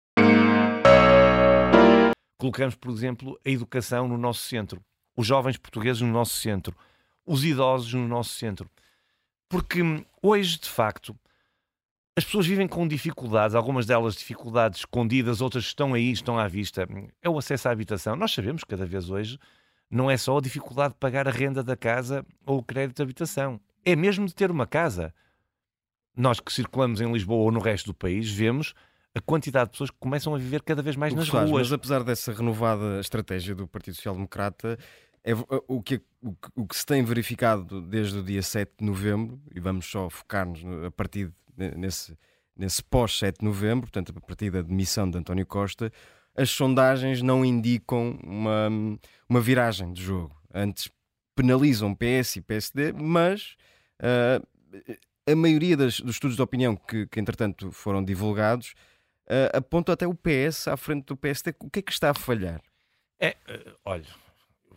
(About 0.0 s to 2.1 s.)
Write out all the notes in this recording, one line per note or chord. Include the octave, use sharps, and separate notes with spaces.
G#2 A#3 C#7
B1 C#5 D#5 E6
G3 A#3 E4 F4 A#4 D5